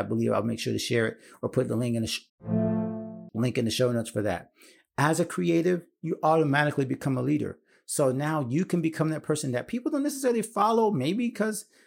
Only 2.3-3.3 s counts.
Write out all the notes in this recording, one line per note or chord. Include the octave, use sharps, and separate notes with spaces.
A2 F3 A3